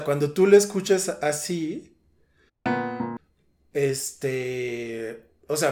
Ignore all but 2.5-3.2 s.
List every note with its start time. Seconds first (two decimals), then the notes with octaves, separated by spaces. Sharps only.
2.66 A#2 B3
3.00 A#2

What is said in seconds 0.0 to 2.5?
cuando tú lo escuchas así,